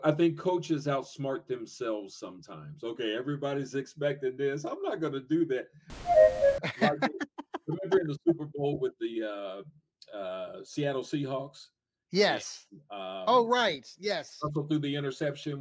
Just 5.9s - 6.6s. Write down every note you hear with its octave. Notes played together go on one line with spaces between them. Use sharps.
F5
C5 D#5
C#5